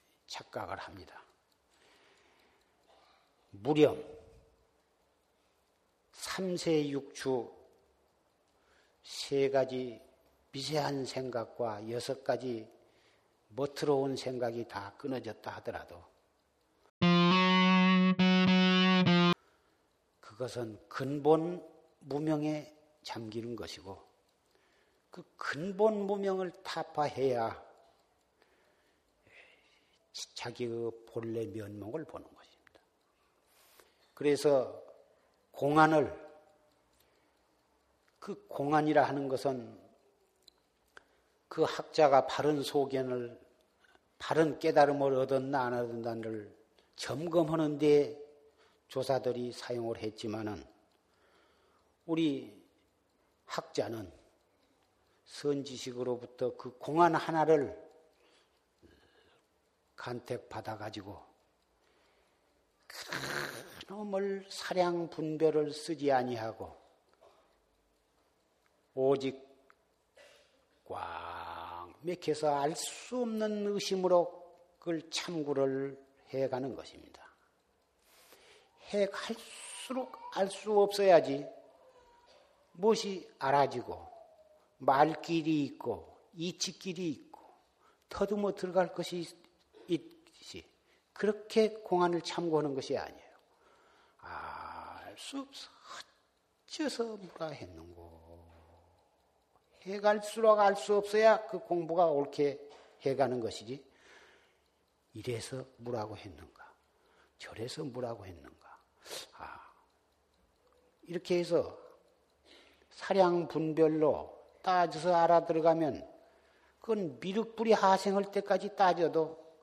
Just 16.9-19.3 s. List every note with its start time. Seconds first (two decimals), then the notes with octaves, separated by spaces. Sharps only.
17.02 F3
17.31 F#3
18.19 F#3
18.47 F#3
19.07 F3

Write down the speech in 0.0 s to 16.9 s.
착각을 합니다. 무렴 삼세 육추 세 가지 미세한 생각과 여섯 가지 멋스러운 생각이 다 끊어졌다 하더라도